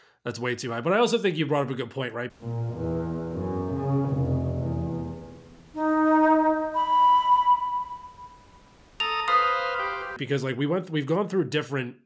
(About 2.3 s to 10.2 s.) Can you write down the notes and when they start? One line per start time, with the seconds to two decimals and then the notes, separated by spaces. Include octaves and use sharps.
2.42 A#2
2.74 E2
3.32 F#2
3.73 C#3
4.10 F1
4.59 E2
5.74 D#4
6.75 B5
9.00 A4 A#5 D#6 F7
9.28 B4 C5 F5 D#6
9.79 G4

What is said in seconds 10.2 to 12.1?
Because like we went, we've gone through different.